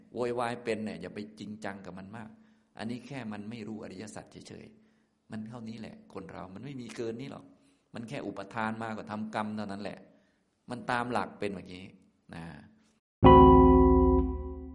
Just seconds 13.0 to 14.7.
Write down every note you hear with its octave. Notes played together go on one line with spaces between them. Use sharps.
A1 D2 C4 F#4 B5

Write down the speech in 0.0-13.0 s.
โวยวายเป็นเนี่ยอย่าไปจริงจังกับมันมากอันนี้แค่มันไม่รู้อริยสัจเฉยๆมันเท่านี้แหละ คนเรามันไม่มีเกินนี้หรอกมันแค่อุปทานมาก็ทำกรรมเท่านั้นแหละมันตามหลักเป็นแบบนี้นะ